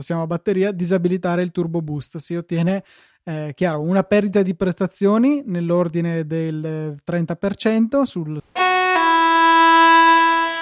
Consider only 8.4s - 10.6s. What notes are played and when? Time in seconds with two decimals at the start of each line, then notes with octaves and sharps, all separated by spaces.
8.57 F#4
8.96 E4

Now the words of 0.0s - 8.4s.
siamo a batteria disabilitare il turbo boost. Si ottiene eh, chiaro una perdita di prestazioni nell'ordine del 30% sul